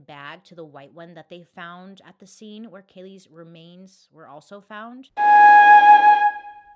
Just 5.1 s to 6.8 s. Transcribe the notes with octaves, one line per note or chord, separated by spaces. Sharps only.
G#5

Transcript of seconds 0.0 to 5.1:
bag to the white one that they found at the scene where Caylee's remains were also found.